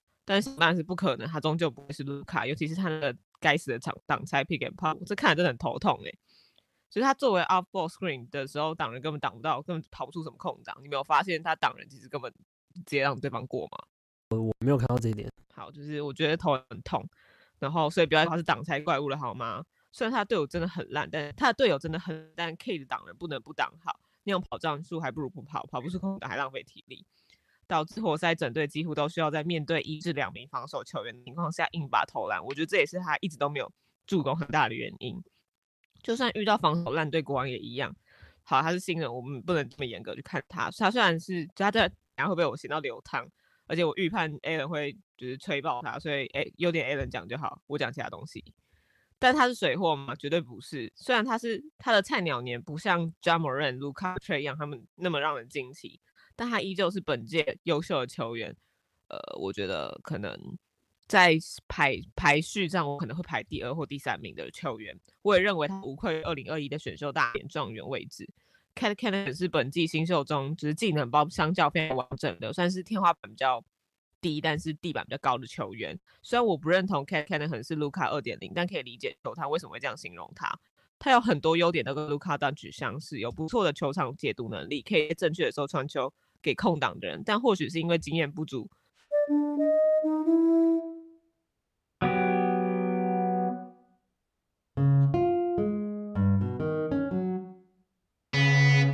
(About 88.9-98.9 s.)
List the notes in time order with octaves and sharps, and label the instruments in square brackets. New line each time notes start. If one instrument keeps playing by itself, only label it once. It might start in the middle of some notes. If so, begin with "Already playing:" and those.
[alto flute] D5
D4
D#5
D#4
E4
[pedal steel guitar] F#3 B3 G4
[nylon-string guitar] C#3
F4
G#3
G2
B2
D#3
C#4
F#3
[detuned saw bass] C#3 [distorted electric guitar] B3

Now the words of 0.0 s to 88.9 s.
但是当然是不可能，他终究不会是卢卡，尤其是他那个该死的挡挡拆 pick and pop，这看着真的很头痛哎。所以他作为 off ball screen 的时候，挡人根本挡不到，根本跑不出什么空档。你没有发现他挡人其实根本直接让对方过吗？我没有看到这一点。好，就是我觉得头很痛。然后所以不要他是挡拆怪物了好吗？虽然他队友真的很烂，但他的队友真的很，但 K 的挡人不能不挡好，那种跑战术还不如不跑，跑不出空档还浪费体力，导致活塞整队几乎都需要在面对一至两名防守球员的情况下硬把投篮。我觉得这也是他一直都没有助攻很大的原因。就算遇到防守烂队，国王也一样。好，他是新人，我们不能这么严格去看他。他虽然是他在然后会被我写到流汤，而且我预判 Alan 会就是吹爆他，所以诶，优点 Alan 讲就好，我讲其他东西。但他是水货吗？绝对不是。虽然他是他的菜鸟年不像 Jamoran、Luka、Trey 一样他们那么让人惊奇，但他依旧是本届优秀的球员。呃，我觉得可能在排排序上，我可能会排第二或第三名的球员。我也认为他无愧二零二一的选秀大典状元位置。Cat Cannon 是本季新秀中，就是技能包相较非常完整的，算是天花板比较。低，但是地板比较高的球员。虽然我不认同 Cat Cannon 是卢卡二点零，但可以理解球探为什么会这样形容他。他有很多优点都跟卢卡当举相似，有不错的球场解读能力，可以正确的时候传球给空档的人。但或许是因为经验不足，